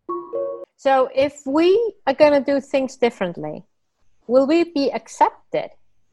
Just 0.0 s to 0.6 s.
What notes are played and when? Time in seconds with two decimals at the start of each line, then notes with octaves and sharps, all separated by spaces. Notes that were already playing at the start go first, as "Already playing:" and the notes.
0.09 F4 C#6
0.33 A#4 C#5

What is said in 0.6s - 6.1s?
So if we are going to do things differently, will we be accepted